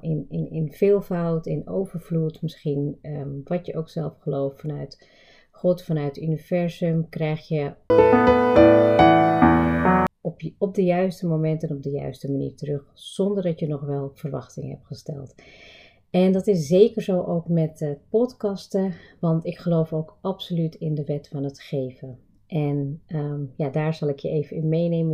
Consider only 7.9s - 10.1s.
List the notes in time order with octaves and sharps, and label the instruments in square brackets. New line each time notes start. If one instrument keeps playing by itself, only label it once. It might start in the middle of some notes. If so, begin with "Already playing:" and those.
Already playing: [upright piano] A2 [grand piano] B4
[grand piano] A4
[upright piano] B3
[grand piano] B4
[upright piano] A2 [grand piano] D5
[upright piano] E3 [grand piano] F#5
[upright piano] E2
F#3